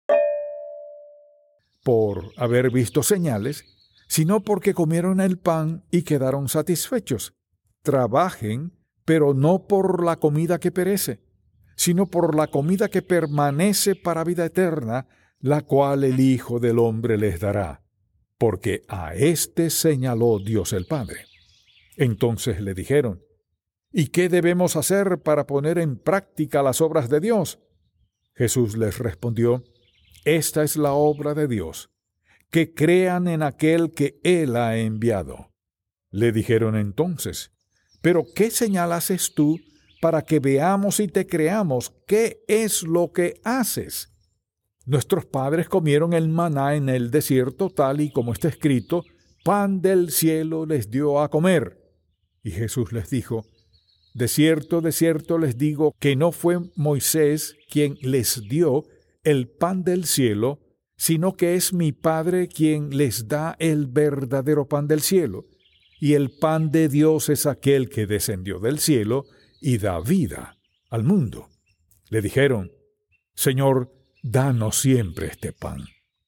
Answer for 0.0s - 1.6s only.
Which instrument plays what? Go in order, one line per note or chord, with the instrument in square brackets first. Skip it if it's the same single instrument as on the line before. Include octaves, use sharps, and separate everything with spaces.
[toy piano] D5 E5 A5